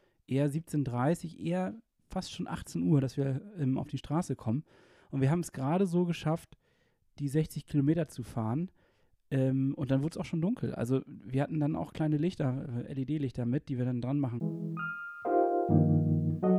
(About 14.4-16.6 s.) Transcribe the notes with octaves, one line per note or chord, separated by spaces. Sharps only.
E3 G#3
D#6 F6
D#4 F4 G4 A#4 C5 F5
G2 D#3 F3 A#3 D#4
F#3 F#4 A4 D#5